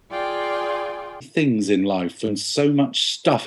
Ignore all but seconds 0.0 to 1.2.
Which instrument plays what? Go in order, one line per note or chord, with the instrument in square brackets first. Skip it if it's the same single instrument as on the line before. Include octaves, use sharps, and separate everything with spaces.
[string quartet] F4 G#4 D5 G5 C6